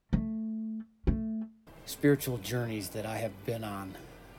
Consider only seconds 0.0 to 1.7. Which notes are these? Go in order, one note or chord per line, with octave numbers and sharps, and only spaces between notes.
A3
A3